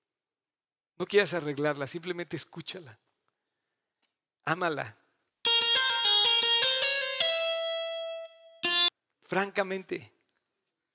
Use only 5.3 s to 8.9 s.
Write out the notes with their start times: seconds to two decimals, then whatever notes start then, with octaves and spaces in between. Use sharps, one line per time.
5.46 A#4
5.62 A#4
5.75 C5
5.90 A#4
6.05 G#4
6.25 A#4
6.43 A#4
6.62 C5
6.82 C#5
7.01 C5
7.20 E5
8.65 F4